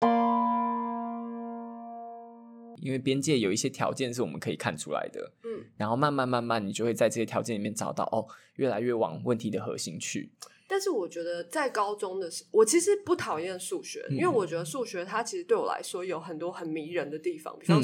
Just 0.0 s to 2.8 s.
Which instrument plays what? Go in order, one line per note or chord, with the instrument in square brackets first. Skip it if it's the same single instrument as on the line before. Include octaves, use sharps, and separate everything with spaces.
[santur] A#3 D5 B5 C6